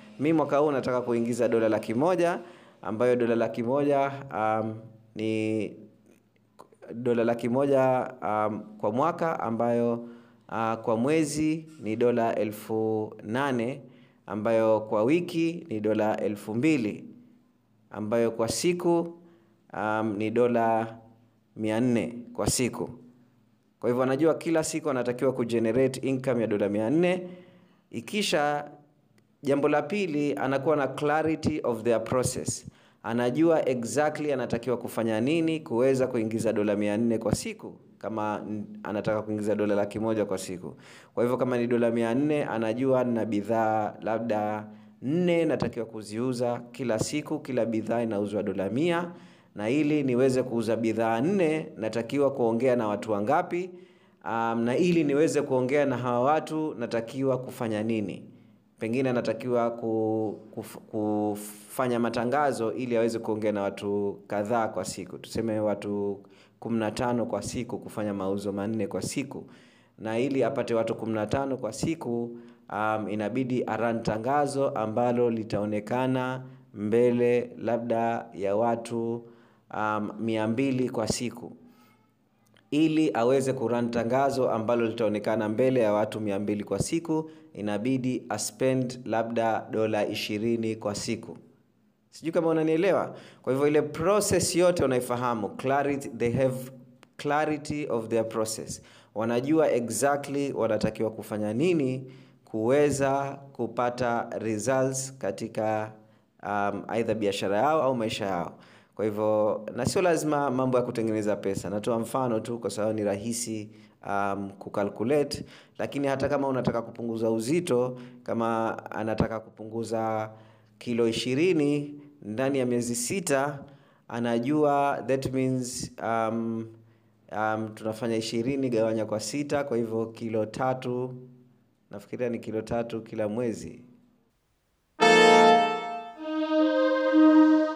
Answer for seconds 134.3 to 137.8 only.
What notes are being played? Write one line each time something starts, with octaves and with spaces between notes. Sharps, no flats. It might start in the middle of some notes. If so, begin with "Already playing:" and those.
F3 G#3 A#3 D#4 A4 F5
D#4
C5
D#4